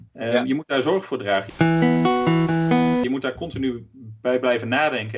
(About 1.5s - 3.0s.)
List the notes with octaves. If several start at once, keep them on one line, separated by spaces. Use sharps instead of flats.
E3
B3
F#4
E3
E3
B3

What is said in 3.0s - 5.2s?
Je moet daar continu bij blijven nadenken.